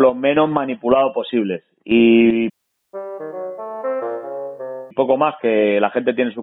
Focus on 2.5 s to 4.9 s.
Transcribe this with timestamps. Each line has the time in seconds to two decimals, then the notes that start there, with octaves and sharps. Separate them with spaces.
2.94 G3
3.20 D#3
3.32 F#3
3.58 A3
3.83 C4
4.02 A#2
4.23 C#3
4.59 C3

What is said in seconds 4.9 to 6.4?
poco más, que la gente tiene su